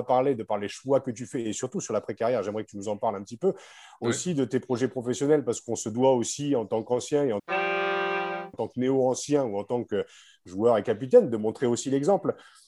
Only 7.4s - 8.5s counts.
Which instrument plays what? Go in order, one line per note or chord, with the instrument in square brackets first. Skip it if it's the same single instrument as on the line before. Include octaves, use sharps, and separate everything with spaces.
[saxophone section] F3 G3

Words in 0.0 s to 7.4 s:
as parlé, de par les choix que tu fais et surtout sur la précarrière, j'aimerais que tu nous en parles un petit peu aussi de tes projets professionnels parce qu'on se doit aussi en tant qu'ancien et en